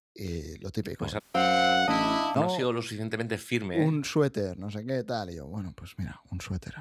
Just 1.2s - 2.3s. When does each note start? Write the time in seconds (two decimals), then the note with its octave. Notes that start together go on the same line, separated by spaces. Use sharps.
1.35 F#2 C4 F5 F#5
1.88 A1 D4 E4 D#5